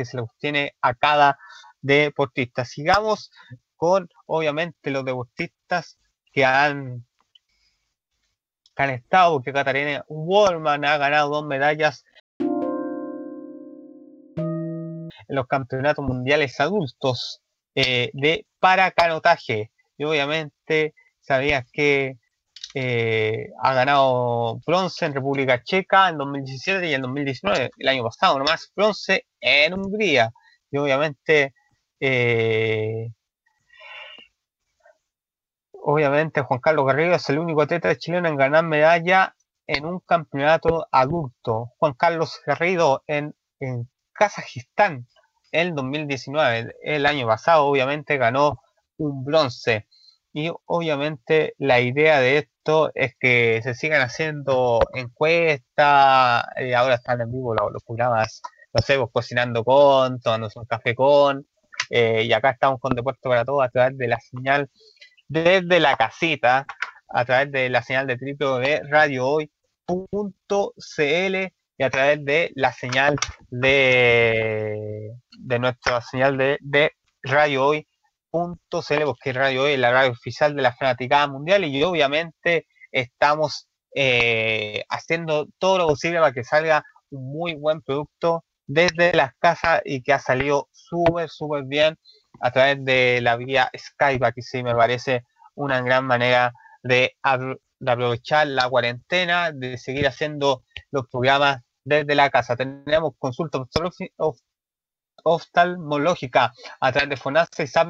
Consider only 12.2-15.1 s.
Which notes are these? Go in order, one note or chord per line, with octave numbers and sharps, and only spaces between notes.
C4 D4 D#4 F4
C5
E3 D#5